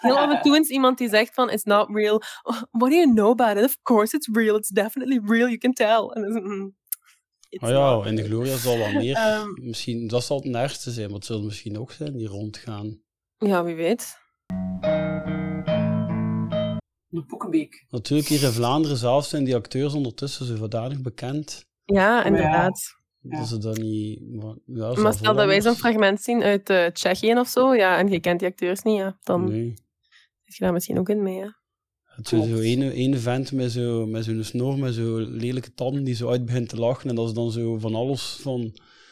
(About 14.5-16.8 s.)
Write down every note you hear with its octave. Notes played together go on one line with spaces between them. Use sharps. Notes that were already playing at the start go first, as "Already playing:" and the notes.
Already playing: F#2
F#2 D#3 D#5
F#2 D#3
A2 E3 D#5
A2 E3
A2 E3 D#5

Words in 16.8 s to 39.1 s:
De Poekenbeek. Natuurlijk, hier in Vlaanderen zelf zijn die acteurs ondertussen zo zodanig bekend. Ja, inderdaad. Ja. Dat ze dat niet... Maar, ja, Maar stel dat wij zo'n fragment zien uit eh, Tsjechië of zo, ja, en je kent die acteurs niet, ja, dan Nee. zit je daar misschien ook in mee. Hè? Het is zo ene, ene vent met zo'n met zo'n snor, met zo'n lelijke tanden die zo uit begint te lachen. En dat ze dan zo van alles van